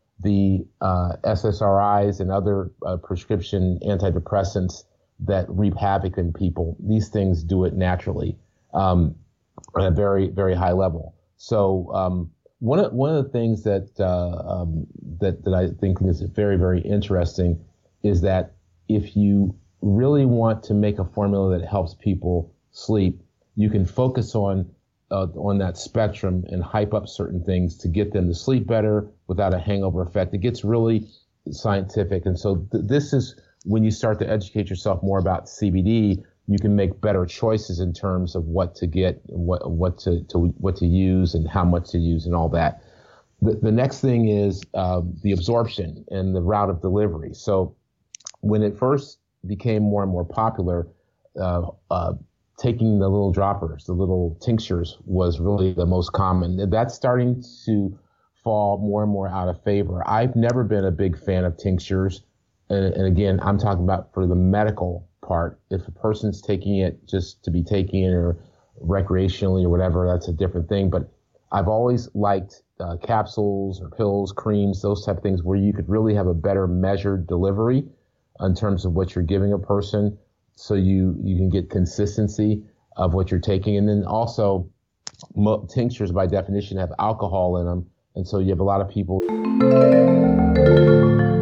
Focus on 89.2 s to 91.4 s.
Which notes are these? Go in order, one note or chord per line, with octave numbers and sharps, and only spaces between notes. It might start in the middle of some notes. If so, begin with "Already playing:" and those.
Already playing: F4 A4
A3
C4
C3 A4 C5
C5 E5
C4 A#4 D5
F3 A#4 D5
A3
D2
D2
D3 A4 C5
F4 A4
A3
F4 A4
A2 F4 A4
A2
F3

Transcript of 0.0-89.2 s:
the uh, SSRIs and other uh, prescription antidepressants that reap havoc in people. These things do it naturally um, at a very, very high level. So um, one of one of the things that uh, um, that that I think is very, very interesting is that if you really want to make a formula that helps people sleep, you can focus on uh, on that spectrum and hype up certain things to get them to sleep better without a hangover effect. It gets really scientific. And so th- this is when you start to educate yourself more about CBD, you can make better choices in terms of what to get, what, what to, to what to use and how much to use and all that. The, the next thing is uh, the absorption and the route of delivery. So when it first became more and more popular, uh, uh, taking the little droppers, the little tinctures was really the most common. That's starting to fall more and more out of favor. I've never been a big fan of tinctures. And, and again, I'm talking about for the medical part. If a person's taking it just to be taking it or recreationally or whatever, that's a different thing. But I've always liked uh, capsules or pills, creams, those type of things where you could really have a better measured delivery in terms of what you're giving a person so you you can get consistency of what you're taking, and then also tinctures by definition have alcohol in them, and so you have a lot of people